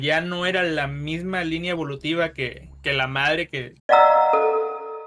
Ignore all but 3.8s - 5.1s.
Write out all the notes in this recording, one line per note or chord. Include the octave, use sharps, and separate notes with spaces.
D5 D#5 F5 F#5 A#5 E6
A4